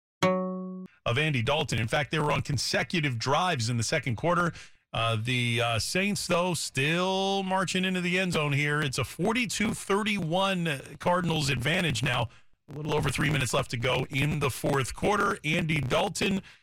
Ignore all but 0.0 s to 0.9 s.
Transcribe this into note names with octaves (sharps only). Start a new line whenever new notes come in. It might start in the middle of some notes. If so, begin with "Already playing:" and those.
F#3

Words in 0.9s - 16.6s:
of Andy Dalton. In fact, they were on consecutive drives in the second quarter. Uh, the uh, Saints, though, still marching into the end zone here. It's a 42 31 Cardinals advantage now. A little over three minutes left to go in the fourth quarter. Andy Dalton